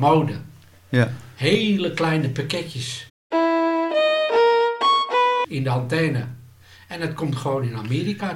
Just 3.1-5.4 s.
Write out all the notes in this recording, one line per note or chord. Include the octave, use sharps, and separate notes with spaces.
E4
D#5
A#4
C#6
B4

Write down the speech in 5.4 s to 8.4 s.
in de antenne. En dat komt gewoon in Amerika